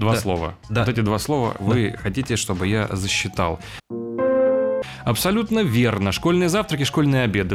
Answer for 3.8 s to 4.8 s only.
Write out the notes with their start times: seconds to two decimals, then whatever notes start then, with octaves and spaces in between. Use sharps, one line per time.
3.90 A#2
4.18 C4 C5
4.46 A3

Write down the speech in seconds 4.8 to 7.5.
Абсолютно верно. Школьные завтраки, школьные обеды.